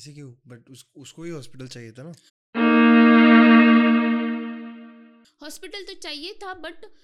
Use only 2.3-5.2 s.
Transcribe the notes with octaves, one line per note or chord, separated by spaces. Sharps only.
A#3 D#4